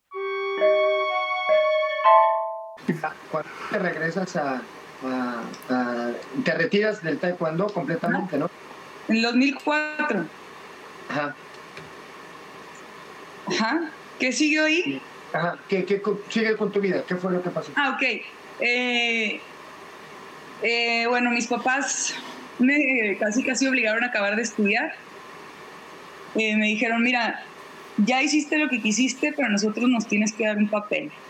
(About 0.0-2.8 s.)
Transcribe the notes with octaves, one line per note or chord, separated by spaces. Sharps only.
G4 C#6
E4 D#5
F#5
D5 D#5
E5 A5 C6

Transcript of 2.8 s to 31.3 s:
Cuando te regresas a, a- a- Te retiras del taekwondo completamente, ¿no? En 2004. Ajá. Ajá. ¿Qué siguió ahí? Ajá. ¿Qué, qué sigue con tu vida? ¿Qué fue lo que pasó? Ah, ok. Eh, eh, bueno, mis papás me casi casi obligaron a acabar de estudiar. Eh, me dijeron, mira, ya hiciste lo que quisiste, pero nosotros nos tienes que dar un papel.